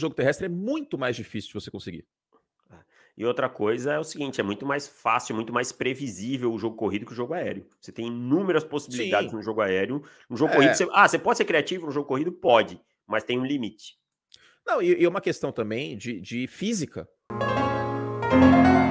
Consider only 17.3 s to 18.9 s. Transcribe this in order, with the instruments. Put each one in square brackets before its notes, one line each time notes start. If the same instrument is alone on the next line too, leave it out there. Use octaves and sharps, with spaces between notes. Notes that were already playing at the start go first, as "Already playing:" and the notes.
Already playing: [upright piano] A#2 G#3 G#4
[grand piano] C#5
C5
C#4 C#5
A#4
[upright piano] F1 F2 C3 [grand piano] C4 C5
[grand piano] C#4 C#5
F4 F5
F#4 F#5
F5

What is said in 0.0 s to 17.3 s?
jogo terrestre é muito mais difícil de você conseguir. É. E outra coisa é o seguinte: é muito mais fácil, muito mais previsível o jogo corrido que o jogo aéreo. Você tem inúmeras possibilidades Sim. no jogo aéreo. No jogo é. corrido, você, ah, você pode ser criativo no jogo corrido? Pode. mas tem um limite. Não, e, e uma questão também de, de física.